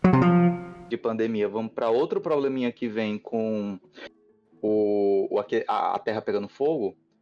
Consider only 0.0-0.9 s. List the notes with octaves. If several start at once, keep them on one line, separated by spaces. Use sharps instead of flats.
F#3
C3
F3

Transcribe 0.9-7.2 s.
de pandemia, vamos para outro probleminha que vem com o, o a, a Terra pegando fogo,